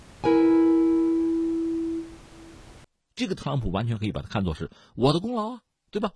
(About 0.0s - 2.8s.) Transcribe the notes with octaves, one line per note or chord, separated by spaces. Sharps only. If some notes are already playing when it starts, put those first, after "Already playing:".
E4 A#4 B4 G#5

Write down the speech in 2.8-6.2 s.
这个特朗普完全可以把它看作是我的功劳啊，对吧？